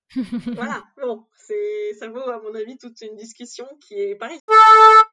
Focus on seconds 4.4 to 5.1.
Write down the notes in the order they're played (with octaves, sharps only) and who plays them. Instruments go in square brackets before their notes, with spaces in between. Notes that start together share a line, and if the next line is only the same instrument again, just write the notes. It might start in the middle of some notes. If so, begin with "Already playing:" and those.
[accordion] A4